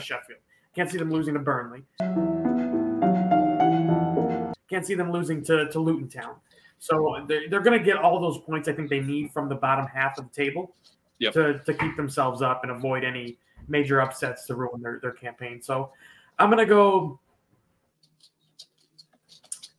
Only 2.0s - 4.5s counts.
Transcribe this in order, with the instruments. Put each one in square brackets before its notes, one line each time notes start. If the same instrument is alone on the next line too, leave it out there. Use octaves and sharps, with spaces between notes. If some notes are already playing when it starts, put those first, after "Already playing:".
Already playing: [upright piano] F#3 E5
E2
B3
A2
F#3 F5
D#2 F5
E3 F#5
F2
A#3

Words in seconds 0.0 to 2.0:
to Sheffield. I can't see them losing to Burnley.